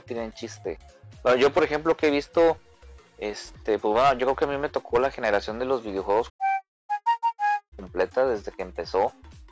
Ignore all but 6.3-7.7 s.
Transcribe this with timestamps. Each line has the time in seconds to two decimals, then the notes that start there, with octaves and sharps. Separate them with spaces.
6.41 G5
6.90 G#5
7.06 A#5
7.23 A#5
7.40 G#5